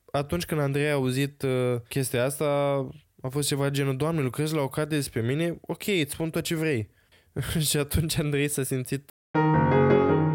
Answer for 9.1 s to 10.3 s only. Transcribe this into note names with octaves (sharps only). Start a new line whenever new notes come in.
D#3 A#4
F#1
F#1 G#4
F#2 G#4
D#3 A#4